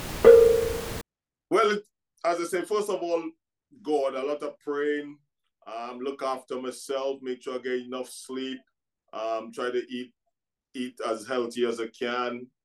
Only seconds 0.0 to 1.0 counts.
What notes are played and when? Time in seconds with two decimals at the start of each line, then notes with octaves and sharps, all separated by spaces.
0.25 A4 A#4 C5